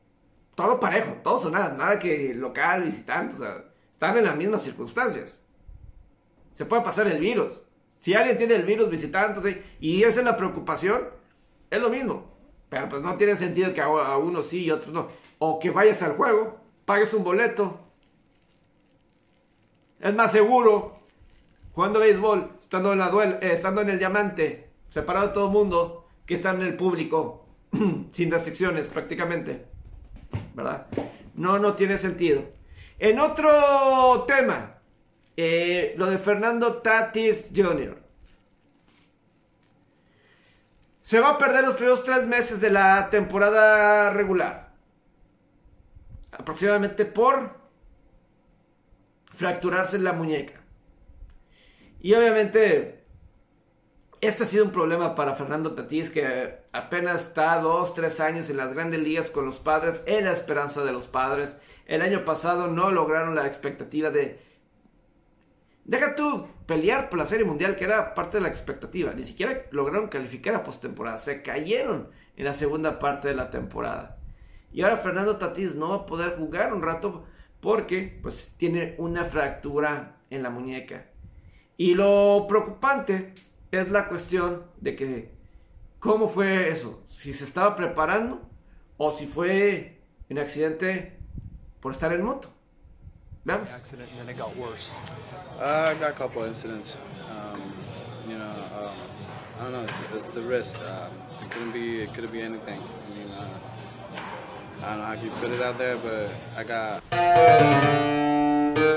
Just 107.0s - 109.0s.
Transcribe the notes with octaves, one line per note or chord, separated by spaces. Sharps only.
F3
E3
D#3
D3
C#3
D3
D#3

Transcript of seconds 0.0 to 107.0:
todo parejo, todos son nada, nada que local, visitante, o sea, están en las mismas circunstancias. Se puede pasar el virus. Si alguien tiene el virus visitante y esa es la preocupación, es lo mismo. Pero pues no tiene sentido que a uno sí y a otros no. O que vayas al juego, pagues un boleto. Es más seguro jugando béisbol, estando en, la duel eh, estando en el diamante, separado de todo el mundo, que estar en el público, sin restricciones prácticamente. ¿verdad? No, no tiene sentido. En otro tema, eh, lo de Fernando Tatis Jr. Se va a perder los primeros tres meses de la temporada regular. Aproximadamente por fracturarse la muñeca. Y obviamente este ha sido un problema para Fernando Tatís, que apenas está dos, tres años en las grandes ligas con los padres, en la esperanza de los padres. El año pasado no lograron la expectativa de... Deja tú pelear por la Serie Mundial, que era parte de la expectativa. Ni siquiera lograron calificar a postemporada. Se cayeron en la segunda parte de la temporada. Y ahora Fernando Tatís no va a poder jugar un rato porque pues tiene una fractura en la muñeca. Y lo preocupante es la cuestión de que, ¿cómo fue eso? Si se estaba preparando o si fue un accidente por estar en moto. Veamos. Accident and then it got worse. Uh, I got a couple incidents. Um, you know, um, I don't know. It's, it's the wrist. Um, it couldn't be. It could be anything. I mean, uh, I don't know how you put it out there, but I got